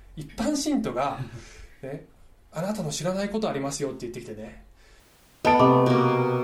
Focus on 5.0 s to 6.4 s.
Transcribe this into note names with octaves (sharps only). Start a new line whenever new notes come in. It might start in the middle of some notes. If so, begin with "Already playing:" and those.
B3 A4 D#5 A5 D7
C3 A3 D#5 D6
B2 A#3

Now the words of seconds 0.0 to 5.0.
一般信徒が、ね、あなたの知らないことありますよって言ってきてね